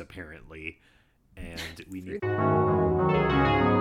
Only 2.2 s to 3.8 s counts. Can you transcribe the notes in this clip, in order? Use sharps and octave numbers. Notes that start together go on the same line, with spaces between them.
G#2 F#4
D#3 A3 C#4
F#2
E3 G#3
D#2
D#3 F#3
A4
C#2 G#4
C#3 G#3 C#4 F#4
G#2 G#4
F#3 B3